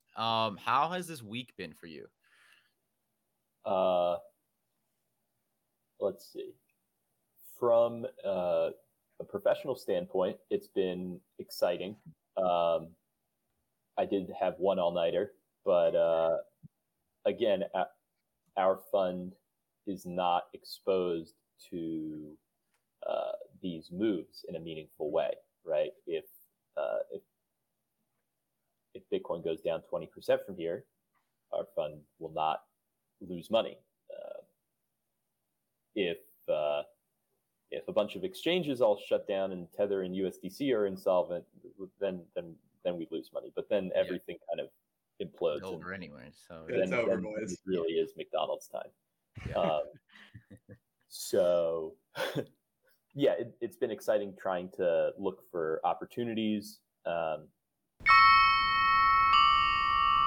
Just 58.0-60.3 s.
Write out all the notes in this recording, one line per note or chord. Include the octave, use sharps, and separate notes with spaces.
C#6 E6 A#6 C#7
C#6
D6 F#7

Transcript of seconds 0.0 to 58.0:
Um, how has this week been for you? Uh, let's see. From uh, a professional standpoint, it's been exciting. Um, I did have one all nighter, but uh, again, our fund is not exposed to uh, these moves in a meaningful way, right? If uh, if if Bitcoin goes down twenty percent from here, our fund will not lose money. Uh, if uh, if a bunch of exchanges all shut down and Tether and USDC are insolvent, then then then we lose money. But then everything yeah. kind of implodes. It's over anyway. So it's over, boys. It really is McDonald's time. Um, so, yeah, it, has been exciting trying to look for opportunities um,